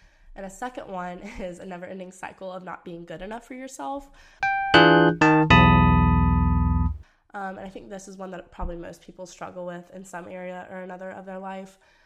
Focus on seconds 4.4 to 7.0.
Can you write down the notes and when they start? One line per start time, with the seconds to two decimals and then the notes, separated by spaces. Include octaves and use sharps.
4.43 G5
4.74 E3 D4 F4 G#4 F#6 G6
5.21 D#3 A5
5.50 B1 E2 A5 B5 D#6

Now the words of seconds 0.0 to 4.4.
And a second one is a never ending cycle of not being good enough for yourself.